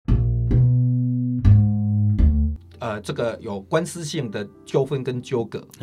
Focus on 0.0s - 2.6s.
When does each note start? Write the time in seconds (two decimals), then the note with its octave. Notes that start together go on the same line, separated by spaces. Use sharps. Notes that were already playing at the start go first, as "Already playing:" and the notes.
0.08 A#1
0.51 B2
1.45 G#2
2.18 D2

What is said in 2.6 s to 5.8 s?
呃，这个有官司性的纠纷跟纠葛，